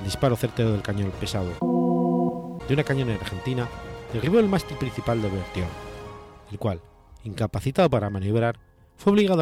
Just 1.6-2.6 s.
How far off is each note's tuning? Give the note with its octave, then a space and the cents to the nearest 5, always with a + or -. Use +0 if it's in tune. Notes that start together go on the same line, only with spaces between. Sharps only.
F3 +0 B3 +0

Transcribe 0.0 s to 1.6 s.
disparo certero del cañón pesado